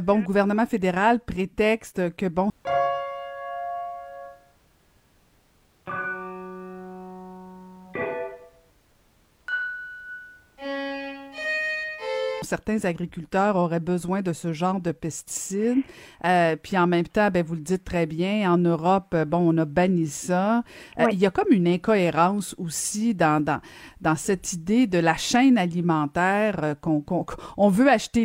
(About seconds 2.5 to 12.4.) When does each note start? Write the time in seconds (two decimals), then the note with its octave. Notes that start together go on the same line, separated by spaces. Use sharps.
2.65 C#5 F5 C#6
5.87 F#3 D6 F#6
7.95 G4 B4 E5 A5
9.48 F#6
10.59 C#4
11.34 D#5
11.99 A4 C5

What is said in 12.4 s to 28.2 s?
certains agriculteurs auraient besoin de ce genre de pesticides. Euh, puis en même temps, ben, vous le dites très bien, en Europe, euh, bon, on a banni ça. Il y a comme une incohérence aussi dans, dans, dans cette idée de la chaîne alimentaire qu'on on veut acheter